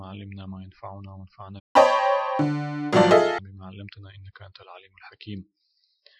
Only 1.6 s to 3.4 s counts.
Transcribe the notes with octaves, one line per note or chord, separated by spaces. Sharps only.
C5 C#5 D#5 G5 A5 B5
D3
G#1 F3 F#3 F4 D5 A5
F4 G#4 A4 D#5 E5